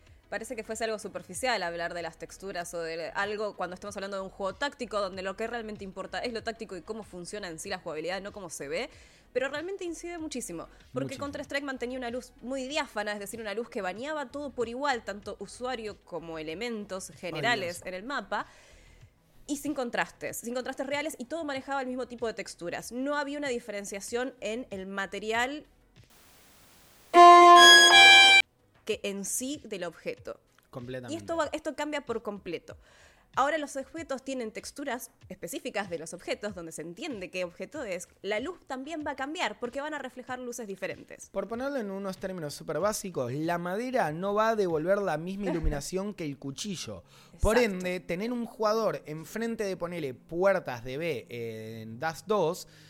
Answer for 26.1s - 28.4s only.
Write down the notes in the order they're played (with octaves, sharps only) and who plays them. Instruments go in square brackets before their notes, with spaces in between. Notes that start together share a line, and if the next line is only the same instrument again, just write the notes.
[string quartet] F4
G#6
G5